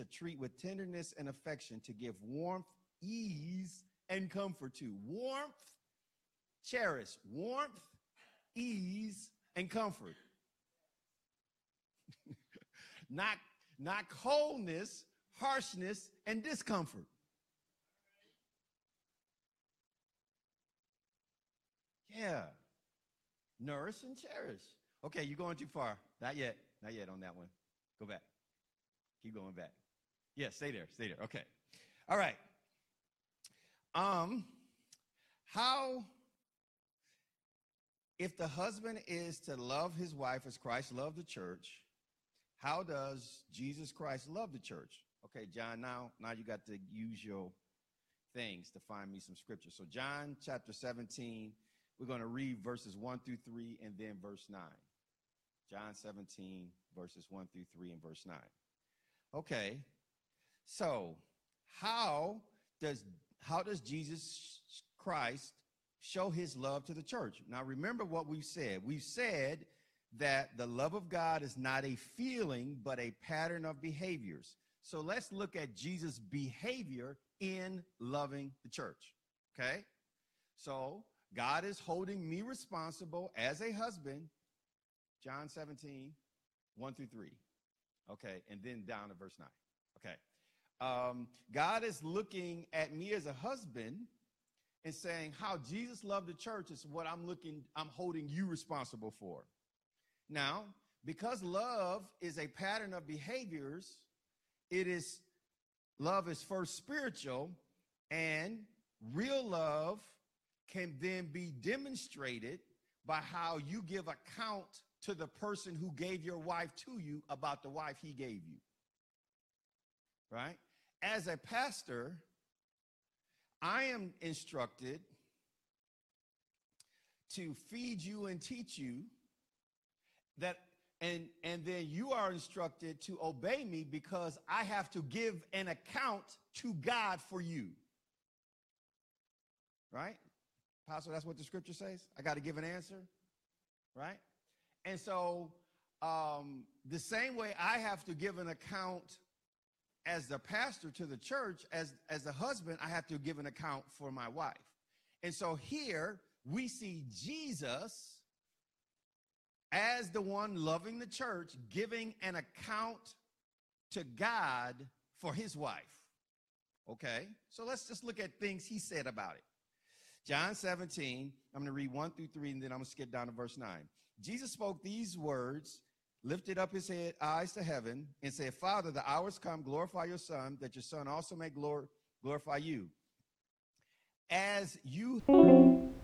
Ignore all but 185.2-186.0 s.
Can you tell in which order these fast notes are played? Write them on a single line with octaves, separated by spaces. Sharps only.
C#4 F#4 E4 F3 C4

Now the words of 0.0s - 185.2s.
treat with tenderness and affection, to give warmth, ease, and comfort to. Warmth, cherish. Warmth, ease, and comfort. not not coldness, harshness, and discomfort. Yeah. Nourish and cherish. Okay, you're going too far. Not yet. Not yet on that one. Go back. Keep going back. Yeah, stay there. Stay there. Okay. All right. Um, how if the husband is to love his wife as Christ loved the church, how does Jesus Christ love the church? Okay, John, now, now you got to use your things to find me some scripture. So, John chapter 17, we're going to read verses 1 through 3 and then verse 9. John 17, verses 1 through 3 and verse 9. Okay, so how does how does Jesus Christ show his love to the church? Now remember what we've said. We've said that the love of God is not a feeling, but a pattern of behaviors. So let's look at Jesus' behavior in loving the church. Okay? So God is holding me responsible as a husband. John 17, 1 through 3. Okay, and then down to verse 9. Okay. Um, God is looking at me as a husband and saying how Jesus loved the church is what I'm looking, I'm holding you responsible for. Now, because love is a pattern of behaviors, it is love is first spiritual, and real love can then be demonstrated by how you give account to the person who gave your wife to you about the wife he gave you. Right? As a pastor, I am instructed to feed you and teach you that and and then you are instructed to obey me because I have to give an account to God for you. Right? Pastor, that's what the scripture says. I got to give an answer. Right? And so um, the same way I have to give an account as the pastor to the church, as as a husband, I have to give an account for my wife. And so here we see Jesus as the one loving the church, giving an account to God for his wife. Okay, so let's just look at things he said about it. John 17, I'm going to read 1 through 3, and then I'm going to skip down to verse 9. Jesus spoke these words, lifted up his head, eyes to heaven, and said, Father, the hours come, glorify your Son, that your Son also may glor- glorify you. As you